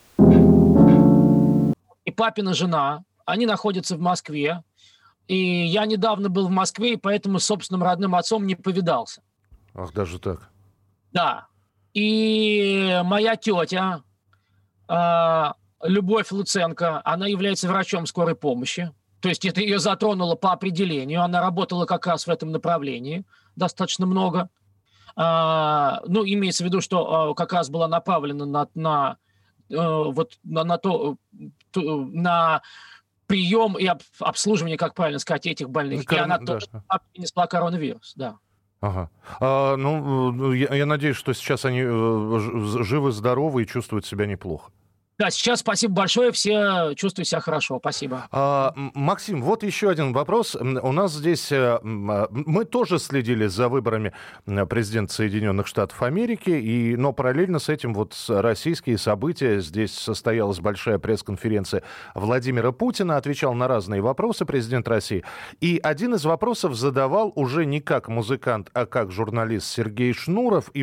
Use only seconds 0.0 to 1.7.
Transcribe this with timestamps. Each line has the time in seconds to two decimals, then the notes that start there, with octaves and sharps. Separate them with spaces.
0.19 E2 C3 F3 G#3
0.75 D3 F3 A3 C#4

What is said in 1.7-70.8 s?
и папина жена. Они находятся в Москве. И я недавно был в Москве, и поэтому с собственным родным отцом не повидался. Ах, даже так. Да. И моя тетя, э, Любовь Луценко, она является врачом скорой помощи. То есть это ее затронуло по определению. Она работала как раз в этом направлении достаточно много. А, ну, имеется в виду, что а, как раз была направлена на, на э, вот на, на то, на прием и обслуживание, как правильно сказать, этих больных. Ну, и она да. тоже принесла коронавирус, да. Ага. А, ну, я, я надеюсь, что сейчас они э, живы, здоровы и чувствуют себя неплохо. Да, сейчас спасибо большое, все чувствуют себя хорошо, спасибо. А, Максим, вот еще один вопрос. У нас здесь, э, а, мы тоже следили за выборами президента Соединенных Штатов Америки, и, но параллельно с этим вот российские события. Здесь состоялась большая пресс-конференция Владимира Путина, отвечал на разные вопросы президент России. И один из вопросов задавал уже не как музыкант, а как журналист Сергей Шнуров, и